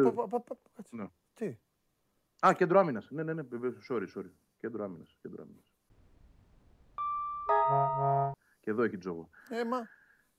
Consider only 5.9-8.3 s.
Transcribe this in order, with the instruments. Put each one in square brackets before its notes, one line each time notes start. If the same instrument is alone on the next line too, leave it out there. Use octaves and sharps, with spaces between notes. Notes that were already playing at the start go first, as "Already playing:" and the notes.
[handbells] D6
[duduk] G#4 [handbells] E5 A#5 D#6
[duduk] C#3
C#3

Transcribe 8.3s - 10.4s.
Και εδώ έχει τζόγο. Ε μα.